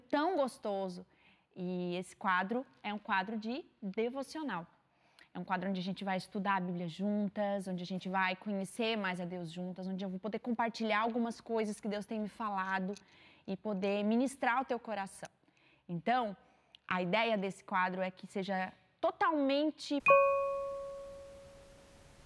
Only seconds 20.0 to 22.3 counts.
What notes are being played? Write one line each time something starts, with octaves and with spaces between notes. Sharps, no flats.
C#5 C#6 D#7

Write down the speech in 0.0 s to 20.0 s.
tão gostoso. E esse quadro é um quadro de devocional. É um quadro onde a gente vai estudar a Bíblia juntas, onde a gente vai conhecer mais a Deus juntas, onde eu vou poder compartilhar algumas coisas que Deus tem me falado e poder ministrar o teu coração. Então, a ideia desse quadro é que seja totalmente